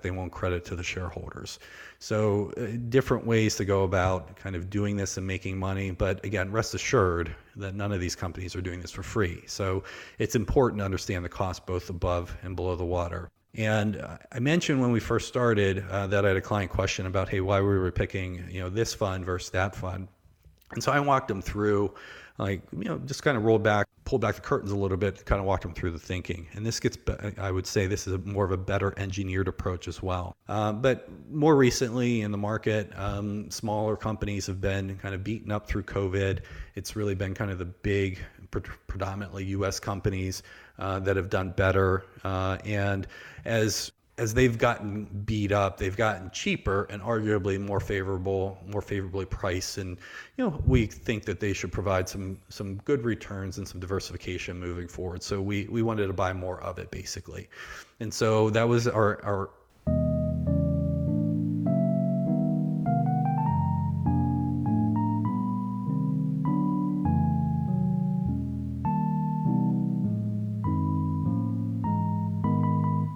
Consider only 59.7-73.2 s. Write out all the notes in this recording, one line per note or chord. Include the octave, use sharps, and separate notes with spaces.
E2 C3 E3 G#3 B3 D#5
E2 C#3 E3 G#3 C#4 D5
A2 E3 A3 D4
C#3 F#3 A#3 C#4 E5
D#3 G3 B3 D#4
C3 D#3 G#3 B3 F5
F#5
G5
A5
F#2 C#3 E3 G#3 A#5
F2 C3 F3 A#3 D4 G#5
A2 F3 A3 D4 G#5
A#5
A#2 G3 B3 B5
C3 D#3 G3 C4
D3 F#3 B3 D4 B5
F2 C#3 E3 A3 G#5
C3 D#3 F#3
E2 B2 G#3 C#4
D#3 G3 A#3 A5
C3 E3 G3 B3 D#4
A2 F3 G#3
F#2 D#3 G#3 C4 D#4 B5
A2 F3 A#3 C#4
G#2 E3 G#3 A#5
G#2 D#3 G#3 B3 B5
B5
B5